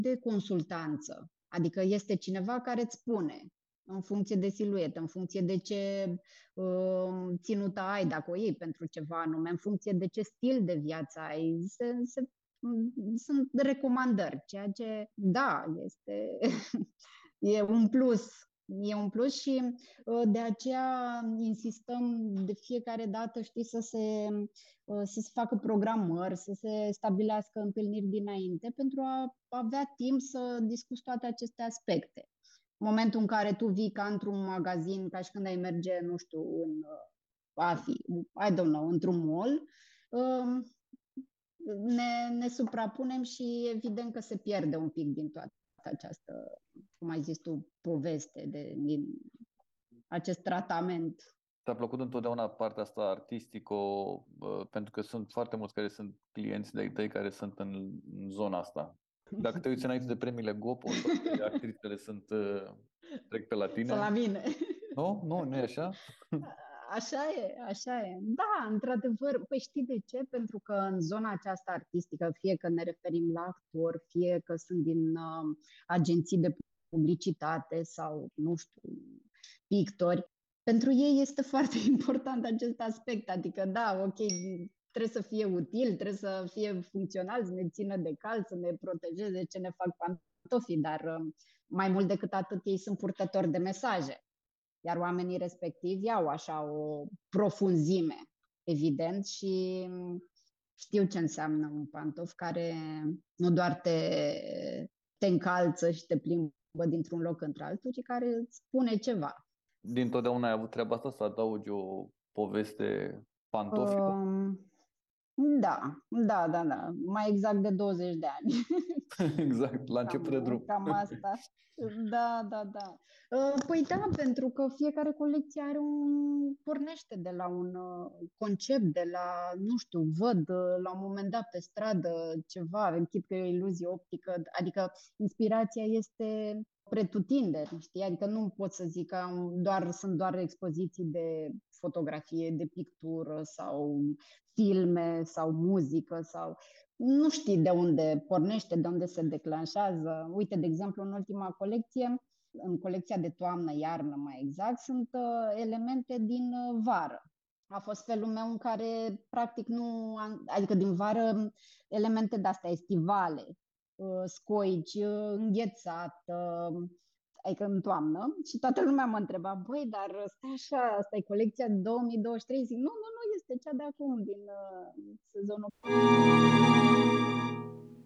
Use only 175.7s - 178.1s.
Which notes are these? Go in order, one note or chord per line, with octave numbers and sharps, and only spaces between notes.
A#2 D#3 B3 G#4 A#5 D6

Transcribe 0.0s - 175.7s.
de consultanță. Adică este cineva care îți spune în funcție de siluetă, în funcție de ce uh, ținută ai, dacă o iei pentru ceva anume, în funcție de ce stil de viață ai. Se, se, sunt recomandări, ceea ce, da, este e un plus E un plus și uh, de aceea insistăm de fiecare dată, știi, să se, uh, să se facă programări, să se stabilească întâlniri dinainte pentru a avea timp să discuți toate aceste aspecte. În momentul în care tu vii ca într-un magazin, ca și când ai merge, nu știu, în uh, a fi, I don't know, într-un mall, um, ne, ne suprapunem și evident că se pierde un pic din toate această, cum ai zis tu, poveste, de, din acest tratament. Ți-a plăcut întotdeauna partea asta artistică, pentru că sunt foarte mulți care sunt clienți de-ai tăi care sunt în, în zona asta. Dacă te uiți înainte de premiile GOPO, toate actrițele sunt, uh, trec pe la tine. Sau la mine. Nu? Nu, nu e așa? Așa e, așa e. Da, într-adevăr, păi știi de ce? Pentru că în zona aceasta artistică, fie că ne referim la actori, fie că sunt din uh, agenții de publicitate sau, nu știu, pictori, pentru ei este foarte important acest aspect. Adică, da, ok, trebuie să fie util, trebuie să fie funcțional, să ne țină de cal, să ne protejeze ce ne fac pantofii, dar uh, mai mult decât atât ei sunt purtători de mesaje iar oamenii respectivi au așa o profunzime, evident, și știu ce înseamnă un pantof care nu doar te, te încalță și te plimbă dintr-un loc într-altul, ci care îți spune ceva. Din totdeauna ai avut treaba asta să adaugi o poveste pantofică? Um, da, da, da, da. Mai exact de 20 de ani. exact, la început de drum. Cam asta. Da, da, da. Uh, păi da, pentru că fiecare colecție are un... pornește de la un uh, concept, de la, nu știu, văd uh, la un moment dat pe stradă ceva, închid că e o iluzie optică, adică inspirația este pretutinderi, știi? Adică nu pot să zic că doar, sunt doar expoziții de fotografie, de pictură sau filme sau muzică sau nu știi de unde pornește, de unde se declanșează. Uite, de exemplu, în ultima colecție, în colecția de toamnă-iarnă mai exact, sunt uh, elemente din uh, vară. A fost felul meu în care, practic, nu am, adică din vară, elemente de-astea estivale, uh, scoici, uh, înghețat, uh, adică în toamnă, și toată lumea mă întreba, băi, dar stai așa, asta e colecția 2023? Zic, nu, nu, nu, este cea de acum, din uh, sezonul